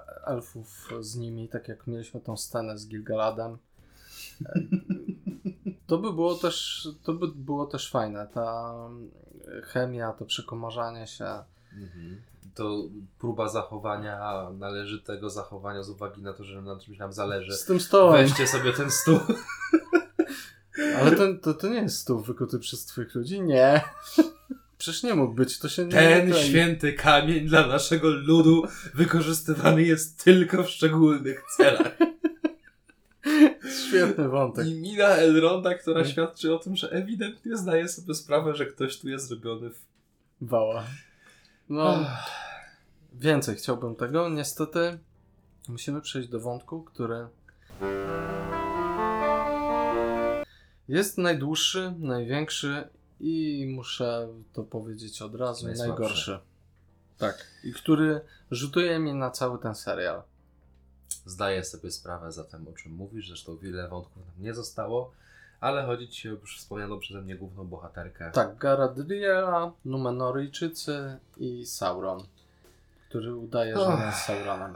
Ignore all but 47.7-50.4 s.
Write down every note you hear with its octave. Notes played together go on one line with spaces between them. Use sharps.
G2
E3
G2
E4
F3
A3
D4
D4
A#3
A#2
D4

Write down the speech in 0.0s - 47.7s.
elfów z nimi, tak jak mieliśmy tą scenę z Gilgaladem. To by było też, to by było też fajne. Ta chemia, to przekomarzanie się. Mhm. To próba zachowania, należytego zachowania z uwagi na to, że na czymś nam zależy. Z tym stołem. Weźcie sobie ten stół. Ale to, to, to nie jest stół wykuty przez twoich ludzi? Nie. Przecież nie mógł być, to się nie Ten klei. święty kamień dla naszego ludu wykorzystywany jest tylko w szczególnych celach. Świetny wątek. I mina Elronda, która No. świadczy o tym, że ewidentnie zdaje sobie sprawę, że ktoś tu jest zrobiony w... Wała. No, więcej chciałbym tego. Niestety musimy przejść do wątku, który